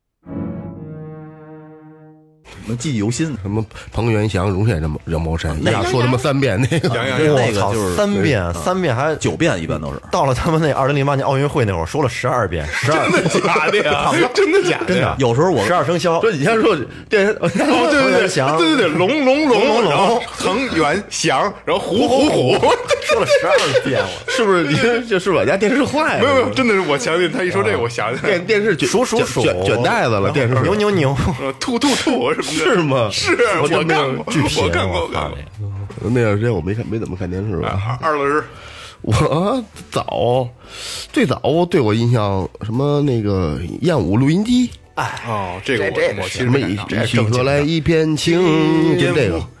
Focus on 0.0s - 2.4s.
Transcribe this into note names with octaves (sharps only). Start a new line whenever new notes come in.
F1 G2 E3 C#4
D#3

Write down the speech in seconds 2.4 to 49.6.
能记忆犹新。什么彭元祥、荣县人人毛山，那俩说他妈三遍那个，杨洋那个就是，三遍三遍还九遍一般都是。到了他们那二零零八年奥运会那会儿，说了十二遍，十二遍，假的呀？真的假的真的？有时候我十二生肖。说你先说电视， 哦，对对对，祥对对对，龙龙龙龙龙彭元祥，然后虎虎虎，说了十二遍，了 是不是？你这是我家电视坏了？没有没有，真的是我想起他一说这个，我想起来电电视卷数数数卷卷卷袋子了，电视牛牛牛，呃兔兔兔什么的，是吗？是我干过，我干过，我过。那段时间我没看，没怎么看电视吧。二二老师，我早最早对我印象什么那个燕舞录音机，哎哦，这个这这我我其实没看这一曲歌来一片情，就这个。